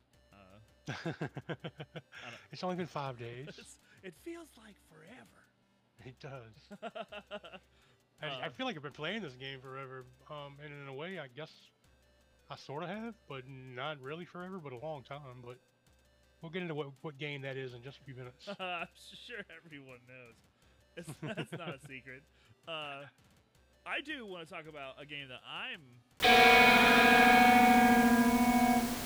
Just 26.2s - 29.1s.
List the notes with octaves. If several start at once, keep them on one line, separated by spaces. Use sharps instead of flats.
A#3 B3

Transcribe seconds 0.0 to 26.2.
Uh, it's only been five days. it feels like forever. It does. uh, I, I feel like I've been playing this game forever. Um, and in a way, I guess I sort of have, but not really forever, but a long time. But we'll get into what, what game that is in just a few minutes. I'm sure everyone knows. It's, that's not a secret. Uh, I do want to talk about a game that I'm